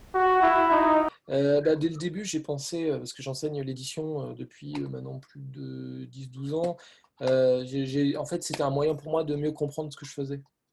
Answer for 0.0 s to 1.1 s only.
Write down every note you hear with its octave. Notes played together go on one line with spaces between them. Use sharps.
F#4
E4
D#4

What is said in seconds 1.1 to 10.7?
Euh, bah, Dès le début, j'ai pensé, parce que j'enseigne l'édition depuis maintenant plus de 10-12 ans, en fait c'était un moyen pour moi de mieux comprendre ce que je faisais.